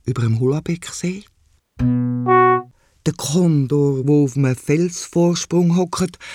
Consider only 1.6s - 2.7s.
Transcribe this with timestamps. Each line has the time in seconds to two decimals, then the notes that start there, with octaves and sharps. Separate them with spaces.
1.79 B2
2.28 F#4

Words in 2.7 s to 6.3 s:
der Kondor, wo auf einem Felsvorsprung hockt,